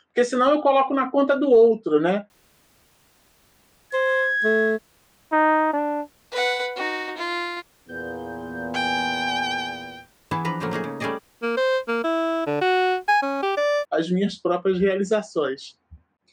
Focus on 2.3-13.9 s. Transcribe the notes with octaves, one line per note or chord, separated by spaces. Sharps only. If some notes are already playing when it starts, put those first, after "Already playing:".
C5 G#6
A3
D#4
D4
B4 F#5
D#4 F#4
F4
E2 A#2 B3 G6
G5 G#5
E3 B3 E4 G#4 E5 A5
F3 D4 B4 A#5
A2 C#3 F3 F#3 A3 A#3
A3 A#3 D#4 G#4
C#3
G3 A3 C#4 G#4 D5 D#5
A#3
C5
A#3
E4
D3
F#4
G#5
C#4
G4
D5